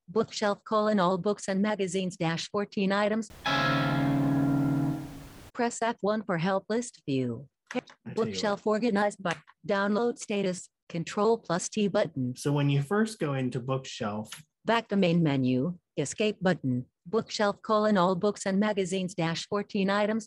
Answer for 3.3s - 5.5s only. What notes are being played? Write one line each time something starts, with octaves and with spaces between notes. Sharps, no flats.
D#2 C#3 C#4 C5 E5 G#5